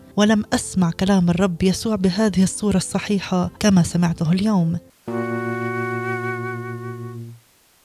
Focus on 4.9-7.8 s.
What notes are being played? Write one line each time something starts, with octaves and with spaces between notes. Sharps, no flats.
A#2 F#4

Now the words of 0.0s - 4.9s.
ولم أسمع كلام الرب يسوع بهذه الصورة الصحيحة كما سمعته اليوم.